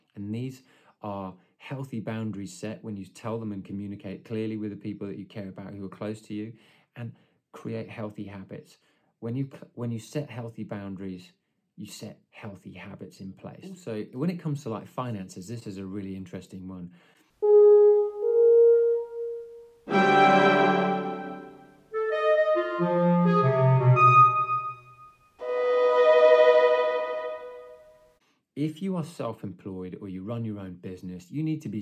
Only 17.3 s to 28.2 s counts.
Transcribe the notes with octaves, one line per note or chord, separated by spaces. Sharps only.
G#4
A#4
D3 F#3 G3 C4 E5 G5
A4
D#5
D#5
F4
F3
G#4
C3
B2
D#6
B4 D#5